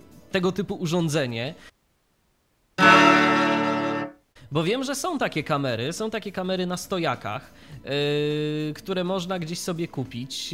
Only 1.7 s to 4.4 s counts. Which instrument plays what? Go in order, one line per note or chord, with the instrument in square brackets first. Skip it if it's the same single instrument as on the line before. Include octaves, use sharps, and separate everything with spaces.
[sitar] A2 D3 F#3